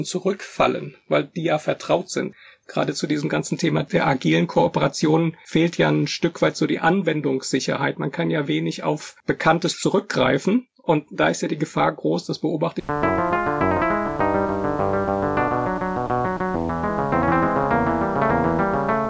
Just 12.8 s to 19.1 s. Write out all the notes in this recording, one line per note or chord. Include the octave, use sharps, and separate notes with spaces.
D3
F#2 E4
F3
G#3 F4
D3
F#2 E4
D#4
F3
E4
G#3
D3
G2 D#4
G3
G2
D3
G2
G3
G2
D3
B2 D4
B2
F#3
F#3
B2
B2
F#3
F#3
E2
E3
G#3
C#3
E2 C4
C#4
E3 C4
G#3
C#3
E2 A#3
E3
G3
C#3
A3
E2 A#3
E3
G3
C#3
A3